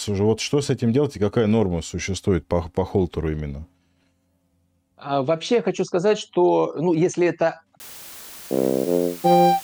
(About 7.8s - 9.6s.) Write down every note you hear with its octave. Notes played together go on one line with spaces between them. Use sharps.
C2
F2
F3 G5